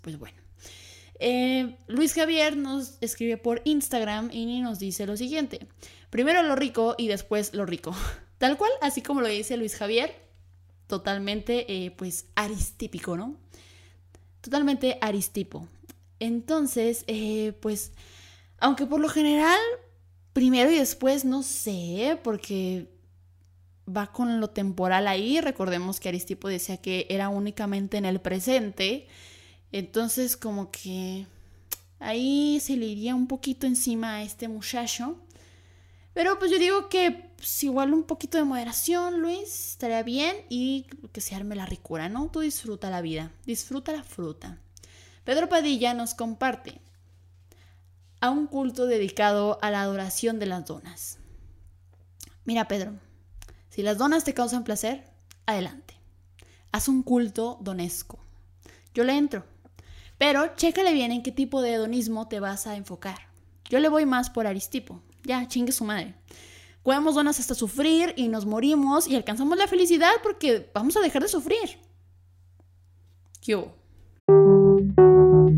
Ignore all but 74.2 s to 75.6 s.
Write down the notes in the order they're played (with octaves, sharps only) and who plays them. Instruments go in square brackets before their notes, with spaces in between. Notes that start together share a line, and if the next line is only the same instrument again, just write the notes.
[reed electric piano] D#3 G4
G3
D2
D2
D#3 F#4
D2
D#3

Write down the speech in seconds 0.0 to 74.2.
pues bueno. Eh, Luis Javier nos escribe por Instagram y nos dice lo siguiente. Primero lo rico y después lo rico. Tal cual, así como lo dice Luis Javier, totalmente eh, pues aristípico, ¿no? Totalmente aristipo. Entonces, eh, pues, aunque por lo general, primero y después, no sé, porque va con lo temporal ahí. Recordemos que Aristipo decía que era únicamente en el presente. Entonces como que ahí se le iría un poquito encima a este muchacho. Pero pues yo digo que pues, igual un poquito de moderación, Luis, estaría bien y que se arme la ricura, ¿no? Tú disfruta la vida, disfruta la fruta. Pedro Padilla nos comparte a un culto dedicado a la adoración de las donas. Mira, Pedro, si las donas te causan placer, adelante. Haz un culto donesco. Yo le entro. Pero chécale bien en qué tipo de hedonismo te vas a enfocar. Yo le voy más por Aristipo. Ya, chingue su madre. Comemos donas hasta sufrir y nos morimos y alcanzamos la felicidad porque vamos a dejar de sufrir. ¿Qué